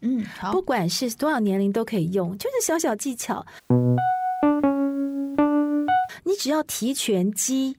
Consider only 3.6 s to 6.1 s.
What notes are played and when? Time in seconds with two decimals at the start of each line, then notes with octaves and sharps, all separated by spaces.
3.70 B2
3.98 F#5
4.43 D4
4.64 C#4
5.39 D4
5.88 F#5